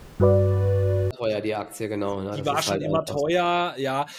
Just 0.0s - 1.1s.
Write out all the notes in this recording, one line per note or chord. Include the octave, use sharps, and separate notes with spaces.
G2 F#4 B4 D5